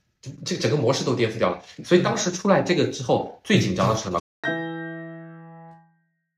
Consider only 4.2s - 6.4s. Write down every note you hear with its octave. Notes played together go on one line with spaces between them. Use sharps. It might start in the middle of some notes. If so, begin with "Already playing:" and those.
E3 E5 G6 A#6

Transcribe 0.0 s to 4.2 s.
这这整个模式都颠覆掉了。所以当时出来这个之后，最紧张的是什么？